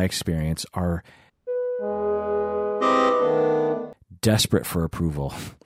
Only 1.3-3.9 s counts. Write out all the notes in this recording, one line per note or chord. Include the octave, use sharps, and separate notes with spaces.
B4
E2 G#3
C4 E4 G4 D#5
D#3 A3 B3 D4 B4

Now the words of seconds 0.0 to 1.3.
experience, are